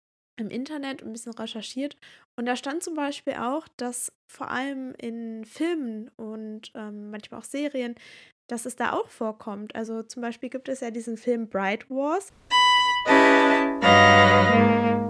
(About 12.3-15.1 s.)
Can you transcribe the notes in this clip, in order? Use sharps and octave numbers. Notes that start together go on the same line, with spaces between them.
B5
C#4 E4 G4 B4 D#5 A5
G2 F#3 B4 D#5 F5 A#6
G#2 A#3